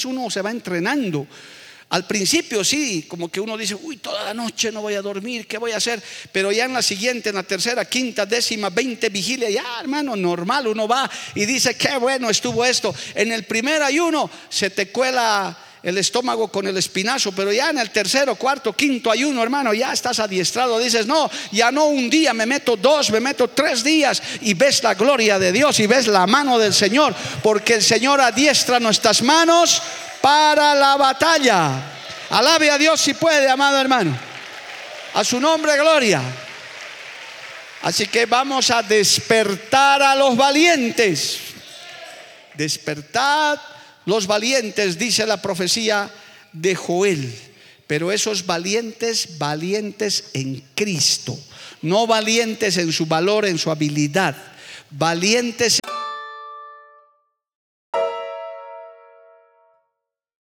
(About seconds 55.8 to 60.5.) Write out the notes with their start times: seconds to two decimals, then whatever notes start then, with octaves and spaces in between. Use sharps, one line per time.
55.84 A4 D5
57.94 A#4 C#5 E5 A#5